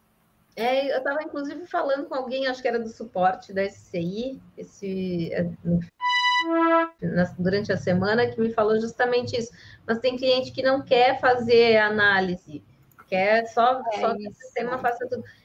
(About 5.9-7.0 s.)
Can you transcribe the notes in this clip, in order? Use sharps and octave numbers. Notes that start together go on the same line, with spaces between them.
B5
E4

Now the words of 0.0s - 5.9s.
É, eu estava inclusive falando com alguém, acho que era do suporte da SCI, esse, é,